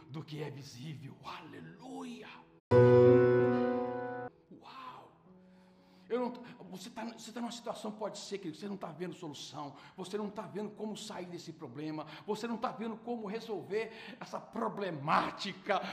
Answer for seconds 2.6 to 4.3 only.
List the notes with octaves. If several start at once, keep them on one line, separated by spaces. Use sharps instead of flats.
B2 B4
C4
B3